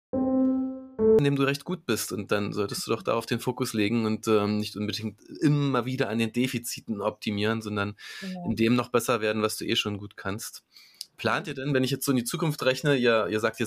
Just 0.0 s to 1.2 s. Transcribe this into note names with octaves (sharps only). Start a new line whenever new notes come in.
C4
A3